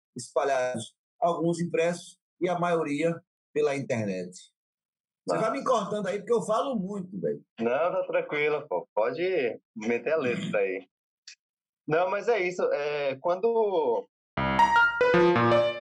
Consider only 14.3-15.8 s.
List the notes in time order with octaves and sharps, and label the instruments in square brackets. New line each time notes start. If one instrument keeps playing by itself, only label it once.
[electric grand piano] C2
A#5
F6
B4
F3
A#2
D5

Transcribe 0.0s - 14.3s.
espalhados. Alguns impressos e a maioria pela internet. Você vai me cortando aí, porque eu falo muito, velho. Não, tá tranquilo, pô. Pode meter a letra aí. Não, mas é isso. É, quando,